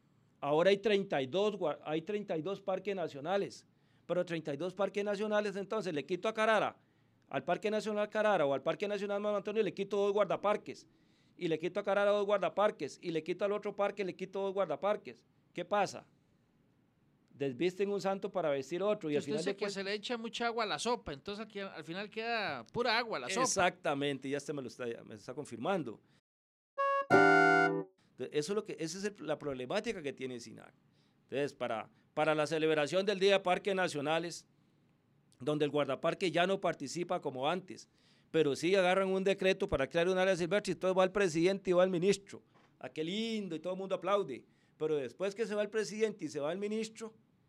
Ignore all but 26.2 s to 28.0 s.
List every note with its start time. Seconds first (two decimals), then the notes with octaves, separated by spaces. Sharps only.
26.78 C#5
27.11 E3 D4 G4 F5 F#5